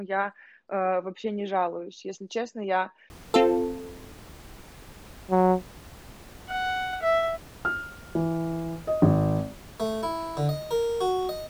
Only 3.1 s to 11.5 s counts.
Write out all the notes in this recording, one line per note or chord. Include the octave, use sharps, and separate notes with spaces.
C4 F4 A4
F#3
F#5
E5
F6
E3
D#5
G#1
A3
E4
D3
D#5
A#4
F#4
D#5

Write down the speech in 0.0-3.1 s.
я а, вообще не жалуюсь. Если честно, я